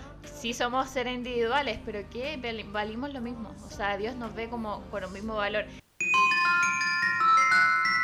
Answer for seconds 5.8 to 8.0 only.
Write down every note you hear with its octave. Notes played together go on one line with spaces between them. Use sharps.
D#7
C6
A6
F6
D7
A6
A#6
E6
C7
F#6
B6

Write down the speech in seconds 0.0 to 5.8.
sí somos seres individuales, pero que valimos lo mismo. O sea, Dios nos ve como con un mismo valor.